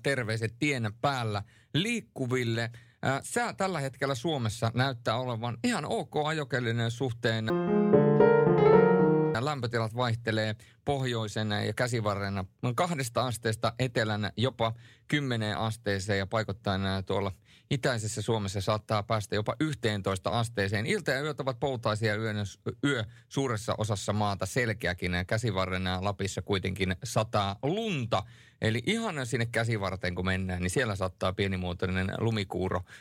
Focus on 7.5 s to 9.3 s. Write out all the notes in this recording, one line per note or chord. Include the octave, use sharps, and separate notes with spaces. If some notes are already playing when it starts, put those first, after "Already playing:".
Already playing: F3 C5
G#3
D3
D3 A#4
F3
G#4
A4
F#3 A#4
D#3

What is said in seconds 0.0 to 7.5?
terveiset tien päällä liikkuville. Ää, Sää tällä hetkellä Suomessa näyttää olevan ihan ok ajokellinen suhteen.